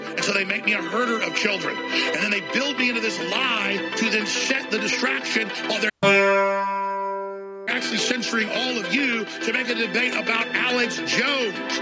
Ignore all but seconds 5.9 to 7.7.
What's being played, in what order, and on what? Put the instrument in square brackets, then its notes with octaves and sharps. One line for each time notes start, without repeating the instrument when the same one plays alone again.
[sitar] G3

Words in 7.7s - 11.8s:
actually censoring all of you to make a debate about Alex Jones.